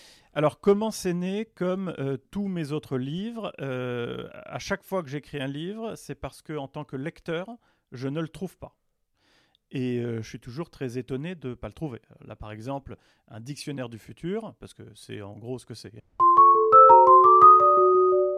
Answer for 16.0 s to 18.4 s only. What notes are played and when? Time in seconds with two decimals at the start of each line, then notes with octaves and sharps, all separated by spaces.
16.20 F4 C6
16.37 A4 C#6
16.55 A4
16.72 C5 E6
16.89 F#4 A#5
17.07 F#4 C6
17.24 A4 D6
17.42 F#4 D#6
17.60 D5 D#6
17.77 F#4
17.95 F#4
18.12 D5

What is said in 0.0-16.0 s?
Alors, comment c'est né? Comme euh, tous mes autres livres, euh, à chaque fois que j'écris un livre, c'est parce que, en tant que lecteur, je ne le trouve pas. Et euh, je suis toujours très étonné de ne pas le trouver. Là, par exemple, un dictionnaire du futur, parce que c'est en gros ce que c'est,